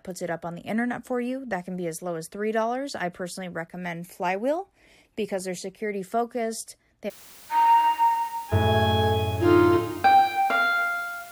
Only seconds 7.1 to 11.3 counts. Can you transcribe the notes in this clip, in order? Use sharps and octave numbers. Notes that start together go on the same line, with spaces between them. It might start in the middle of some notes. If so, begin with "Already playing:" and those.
A#5
F#2 A2 G#3 A3 G#5
D3 D#4 F4
G5
F5